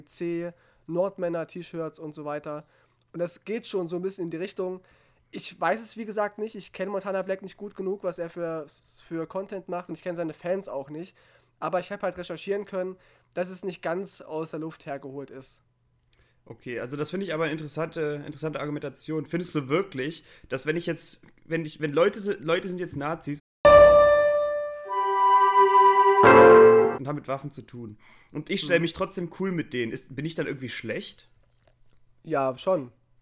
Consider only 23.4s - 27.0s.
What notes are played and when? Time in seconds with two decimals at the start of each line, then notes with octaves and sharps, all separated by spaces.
23.65 D5
24.90 G4 B5
26.23 A#2 C#4 A4 C5